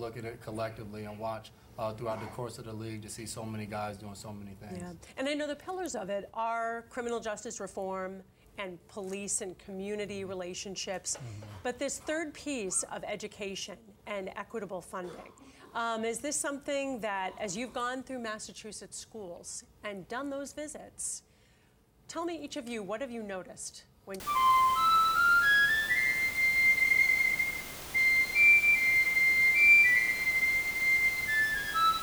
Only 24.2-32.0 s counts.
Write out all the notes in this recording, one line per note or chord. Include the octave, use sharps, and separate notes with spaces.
D6
C6
E6
F6
G#6
A6
B6
C7
C7
C7
D7
C7
C7
D7
B6
C7
C7
C7
C7
A6
G#6
E6